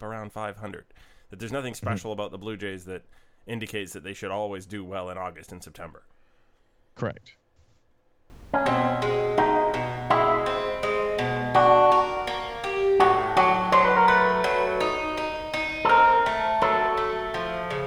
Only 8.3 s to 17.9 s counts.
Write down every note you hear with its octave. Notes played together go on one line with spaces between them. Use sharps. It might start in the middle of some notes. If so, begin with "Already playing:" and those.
C#4
B2 C4
G#3
B2 D#4
B2
G#3 E4
C4
G#3
B2
D4 F#4
A#4
A#3
G4
A2 F#4
F#3 F#4
F#3 C5
B4
A#4
A3 B4
F#3
D#4
D#4
D#4
A4
C4 A#4
A3
F#3 A4
A3
F3
C#3